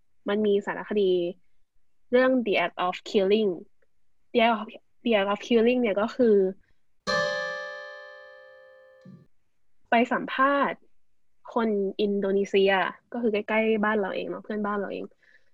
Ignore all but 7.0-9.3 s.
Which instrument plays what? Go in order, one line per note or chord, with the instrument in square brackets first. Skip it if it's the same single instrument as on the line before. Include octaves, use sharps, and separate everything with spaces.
[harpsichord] G#4 C5 D5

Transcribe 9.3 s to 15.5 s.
ไปสัมภาษณ์คนอินโดนีเซียก็คือใกล้ๆบ้านเราเองเนาะเพื่อนบ้านเราเอง